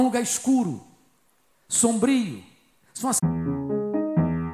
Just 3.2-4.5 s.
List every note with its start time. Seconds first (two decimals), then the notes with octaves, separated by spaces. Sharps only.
3.22 E2
3.45 C#3
3.69 G#3
3.94 D#4
4.17 E2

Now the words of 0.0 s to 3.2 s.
um lugar escuro, sombrio, são as